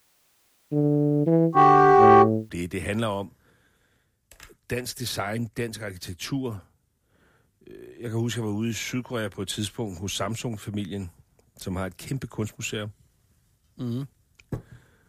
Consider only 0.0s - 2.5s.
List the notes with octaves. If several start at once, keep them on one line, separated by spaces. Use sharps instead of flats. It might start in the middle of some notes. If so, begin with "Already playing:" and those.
D3
E3
D3 F#4 G4
A2